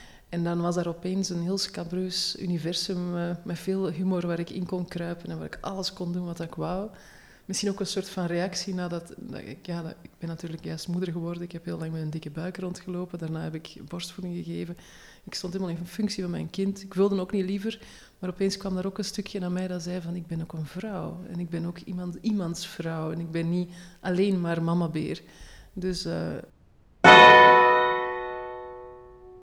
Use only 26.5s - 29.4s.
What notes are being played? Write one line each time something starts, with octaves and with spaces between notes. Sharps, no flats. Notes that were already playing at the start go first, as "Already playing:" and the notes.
F#4 A4 B4 D#5